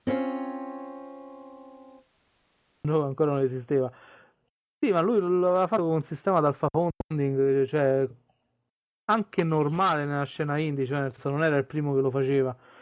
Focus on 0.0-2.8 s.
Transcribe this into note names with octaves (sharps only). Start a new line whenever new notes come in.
C4 C#4 F4 C#5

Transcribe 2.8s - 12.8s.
gioco ancora non esisteva. Sì ma lui l'aveva fatto con un sistema d'alpha founding cioè anche normale nella scena indie, cioè non era il primo che lo faceva,